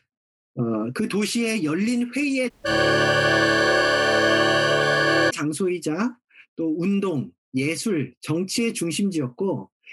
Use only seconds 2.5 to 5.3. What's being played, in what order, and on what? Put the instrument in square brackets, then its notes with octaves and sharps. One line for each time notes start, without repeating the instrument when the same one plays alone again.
[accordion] D2 A2 C#5 D5 F#6 G6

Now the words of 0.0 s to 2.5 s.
어, 그 도시의 열린 회의의